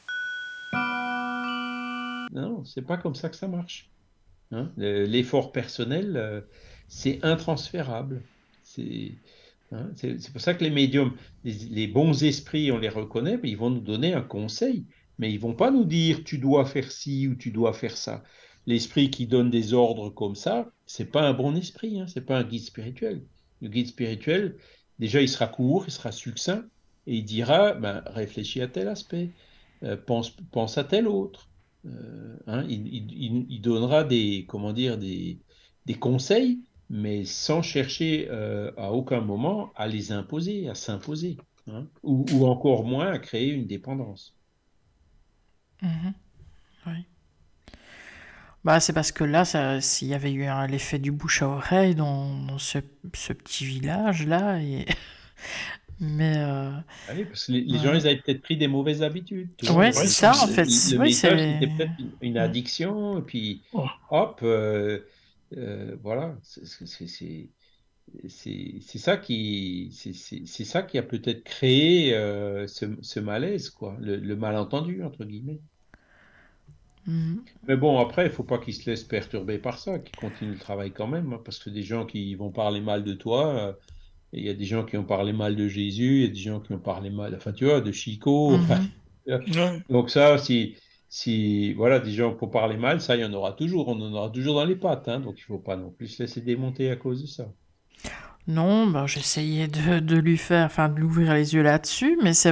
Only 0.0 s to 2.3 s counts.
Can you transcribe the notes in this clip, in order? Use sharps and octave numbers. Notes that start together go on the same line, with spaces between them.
F#6
B3 D6 F6 D7
D6 F#7